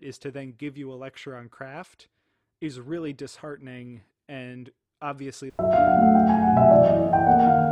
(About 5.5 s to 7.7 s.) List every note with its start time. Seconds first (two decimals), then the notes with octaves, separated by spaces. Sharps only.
5.59 F#3 E5
5.73 F5
5.78 D4
5.87 F#5
5.96 A3
6.01 F#5
6.15 F#3 G5
6.29 F#3 G#5
6.43 F#5
6.52 C3 E5
6.71 E3 D5
6.85 E4 D#5
7.08 E3 G5
7.27 A#3 F#5
7.46 D#3 F5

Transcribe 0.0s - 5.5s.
is to then give you a lecture on craft is really disheartening and obviously